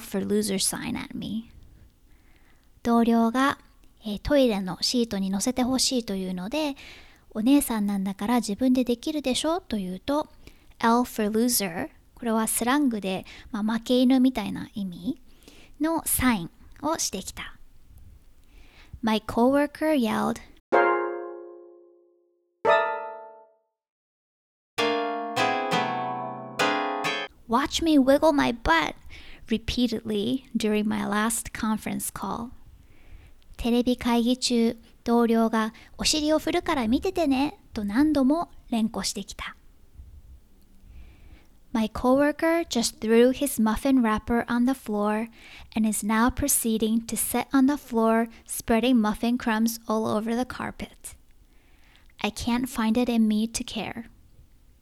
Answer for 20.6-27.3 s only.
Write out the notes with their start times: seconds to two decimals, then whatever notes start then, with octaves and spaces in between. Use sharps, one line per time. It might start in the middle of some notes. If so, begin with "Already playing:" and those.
20.72 F4 G#4 A#4 C5 C#5 F5
22.65 A4 A#4 D5 E5 D#6
24.78 A3 A#3 D4 F5 G#5
25.36 B3 C4 E4 F#4 G#4
25.71 C3 F#3 A3 B3 E4
26.59 A3 C4 D4 G#4 B4 F5
27.04 G#4 A4 C#5 G5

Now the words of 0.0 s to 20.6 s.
for loser sign at me 同僚が、えー、トイレのシートに乗せてほしいというのでお姉さんなんだから自分でできるでしょと言うと L for loser これはスラングで、まあ、負け犬みたいな意味 のサインをしてきた My coworker yelled